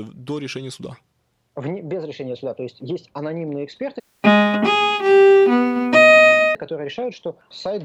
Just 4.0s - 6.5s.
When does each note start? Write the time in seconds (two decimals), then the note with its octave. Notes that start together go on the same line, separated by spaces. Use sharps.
4.23 G#3
4.65 G#4
5.02 G4
5.49 B3
5.92 D#5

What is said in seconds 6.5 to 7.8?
которые решают, что сайт